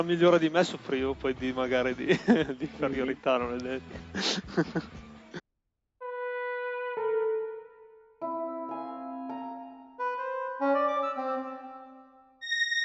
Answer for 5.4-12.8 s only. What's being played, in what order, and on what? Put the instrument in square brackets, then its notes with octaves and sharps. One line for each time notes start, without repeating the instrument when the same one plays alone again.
[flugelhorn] B4
[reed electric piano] A4 [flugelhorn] A#4
[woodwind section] C4 [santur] E4
[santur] F5 G#5
A#5
[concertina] B4
C5
C#4
D5
D6
E6
C4
[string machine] A#6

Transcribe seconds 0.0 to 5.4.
migliore di me soffrivo poi di magari di, di inferiorità, non è detto.